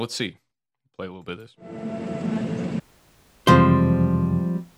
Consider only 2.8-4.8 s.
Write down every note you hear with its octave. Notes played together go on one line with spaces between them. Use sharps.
F2 C3 E3 F3 G3 G#3 C4 C5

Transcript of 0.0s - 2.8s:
Let's see. Play a little bit of this.